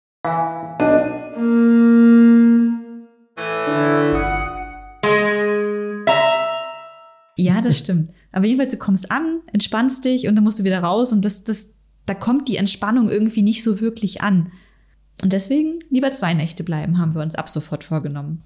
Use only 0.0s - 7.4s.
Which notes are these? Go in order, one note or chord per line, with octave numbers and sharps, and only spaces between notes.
E3 F5 G#5
B1 D4 D#5
A#3
A2 E3 A3
D3 E4
G1 F#5 D#6
G#3
E5 A#5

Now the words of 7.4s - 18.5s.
Ja, das stimmt. Aber jedenfalls, du kommst an, entspannst dich und dann musst du wieder raus und das, das, da kommt die Entspannung irgendwie nicht so wirklich an. Und deswegen lieber zwei Nächte bleiben, haben wir uns ab sofort vorgenommen.